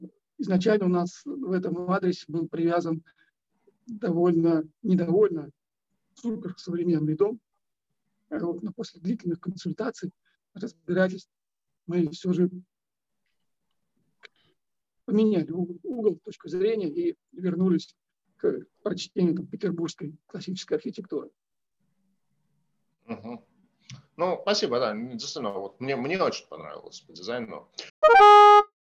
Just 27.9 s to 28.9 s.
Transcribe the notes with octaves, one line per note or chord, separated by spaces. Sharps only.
D#5
A#4
G5
G#4